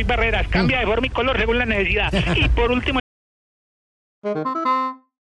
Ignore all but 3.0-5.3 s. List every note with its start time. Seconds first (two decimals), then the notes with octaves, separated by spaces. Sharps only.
4.25 G#3
4.35 D#3
4.45 C4
4.55 E4
4.65 C4